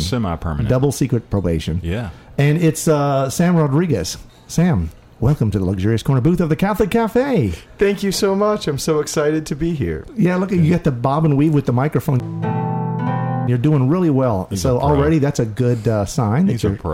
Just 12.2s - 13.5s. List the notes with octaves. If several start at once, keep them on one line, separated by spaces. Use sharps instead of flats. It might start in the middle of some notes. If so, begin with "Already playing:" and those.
Already playing: A2 E3
B2 G3 A3
B3
B2 G3 C4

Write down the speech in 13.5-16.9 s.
You're doing really well. He's so already that's a good uh, sign that you're pro.